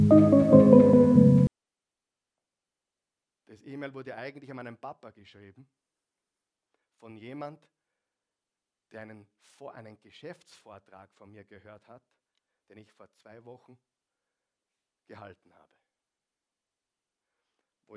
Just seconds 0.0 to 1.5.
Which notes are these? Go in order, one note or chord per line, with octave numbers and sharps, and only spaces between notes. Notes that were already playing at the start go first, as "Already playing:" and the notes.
Already playing: G#2 D#3 G#3
D#4 D#5
C#4 C#5
G#2 D#3 G#3 C4 C5
B3 B4
B3 B4
F2 C#3 F#3 A3